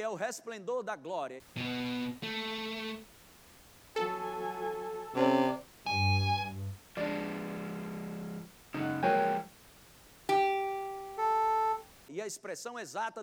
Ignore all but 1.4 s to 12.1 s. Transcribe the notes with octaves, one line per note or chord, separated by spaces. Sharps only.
B2 B3
A3
F#3 A4 G#5
C3 C#4 D5
G2 G#5
F3 G#3 D4 D5
F#2 C#3 D#4 F#5
F3 F#3 G#3 A#3 G5 G#5
G4
A4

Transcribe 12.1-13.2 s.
e a expressão exata